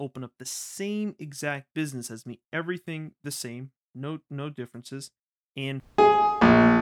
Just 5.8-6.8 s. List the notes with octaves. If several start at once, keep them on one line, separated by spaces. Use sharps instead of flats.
G#4
A#1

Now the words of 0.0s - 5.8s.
open up the same exact business as me, everything the same, no no differences in